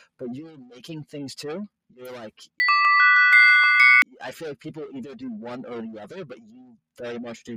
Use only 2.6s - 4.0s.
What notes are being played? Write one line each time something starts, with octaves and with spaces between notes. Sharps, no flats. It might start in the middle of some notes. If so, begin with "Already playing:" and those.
Already playing: B6
D6
D6
F#6
F#6
F#6 C7
F#6
D6
D6 C#7